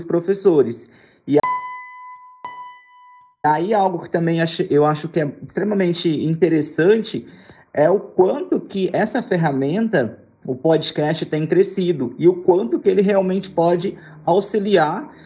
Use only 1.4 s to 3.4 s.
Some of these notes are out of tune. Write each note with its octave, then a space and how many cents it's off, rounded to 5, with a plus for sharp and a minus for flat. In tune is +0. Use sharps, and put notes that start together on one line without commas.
B5 +20
B5 +5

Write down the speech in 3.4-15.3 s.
aí algo que também eu acho que é extremamente interessante é o quanto que essa ferramenta, o podcast tem crescido e o quanto que ele realmente pode auxiliar,